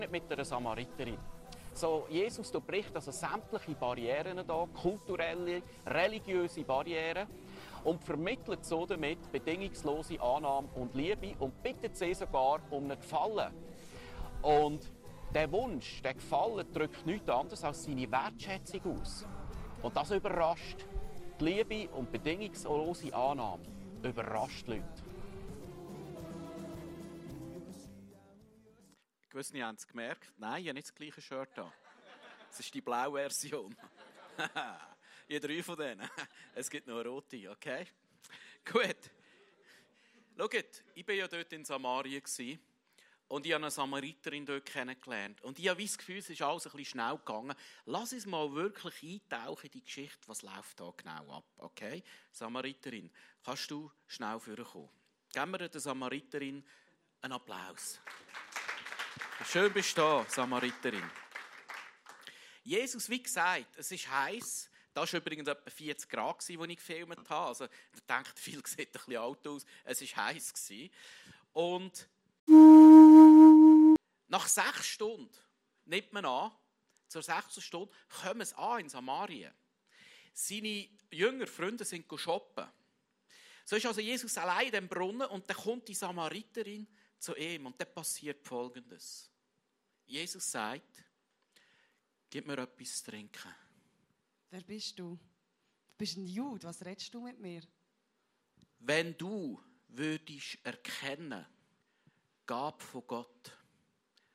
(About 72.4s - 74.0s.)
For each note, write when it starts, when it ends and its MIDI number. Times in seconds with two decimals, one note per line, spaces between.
72.49 73.94 63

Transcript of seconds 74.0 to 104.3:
nach sechs Stunden, nimmt man an, zur sechsten Stunde, kommen sie an in Samaria. Seine jünger Freunde sind shoppen. So ist also Jesus allein in dem Brunnen und dann kommt die Samariterin zu ihm und dann passiert Folgendes. Jesus sagt, gib mir etwas zu trinken. Wer bist du? Du bist ein Jude, was redest du mit mir? Wenn du würdest erkennen, Gab von Gott,